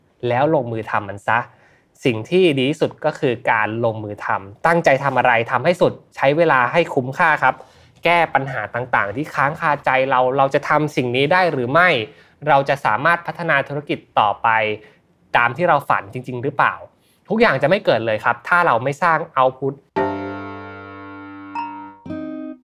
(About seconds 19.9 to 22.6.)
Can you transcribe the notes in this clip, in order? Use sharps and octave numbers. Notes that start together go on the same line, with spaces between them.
G2 G4 A4 C5 E5 F5 A5 A#5
A#5 B5
C4 D#4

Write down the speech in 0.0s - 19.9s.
แล้วลงมือทำมันซะสิ่งที่ดีที่สุดก็คือการลงมือทำตั้งใจทำอะไรทำให้สุดใช้เวลาให้คุ้มค่าครับแก้ปัญหาต่างๆ ที่ค้างคาใจเราเราจะทำสิ่งนี้ได้หรือไม่เราจะสามารถพัฒนาธุรกิจต่อไปตามที่เราฝันจริง ๆ หรือเปล่าทุกอย่างจะไม่เกิดเลยครับ ถ้าเราไม่สร้างเอาพุท